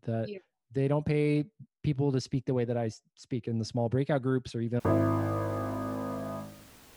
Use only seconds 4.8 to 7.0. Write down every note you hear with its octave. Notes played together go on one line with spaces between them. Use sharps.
G#1 E4